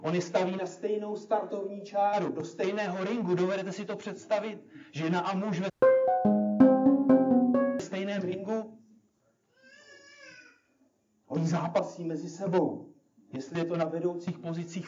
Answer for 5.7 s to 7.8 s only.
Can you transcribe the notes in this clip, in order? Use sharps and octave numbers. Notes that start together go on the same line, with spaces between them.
C5
F#5
G#3
C4
C#4
C4
B3
C#5